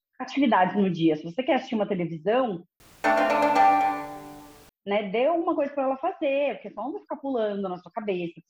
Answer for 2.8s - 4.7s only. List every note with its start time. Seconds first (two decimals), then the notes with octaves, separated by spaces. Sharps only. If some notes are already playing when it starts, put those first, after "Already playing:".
3.04 A3 D4 G4
3.17 C4 F4
3.30 D3 D4
3.42 D4
3.55 G3 D4 G4
3.81 D3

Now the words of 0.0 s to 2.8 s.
atividades no dia. Se você quer assistir uma televisão,